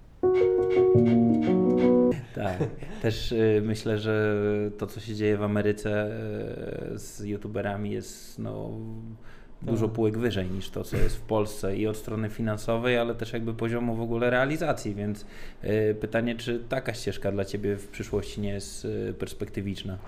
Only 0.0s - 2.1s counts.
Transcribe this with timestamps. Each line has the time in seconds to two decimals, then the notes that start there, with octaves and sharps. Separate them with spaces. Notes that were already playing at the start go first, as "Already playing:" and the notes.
0.23 F#4
0.41 A#4
0.58 F#4
0.76 F#4
0.94 A#2
1.12 A#3
1.29 D#4
1.47 F#3
1.65 B3
1.83 B3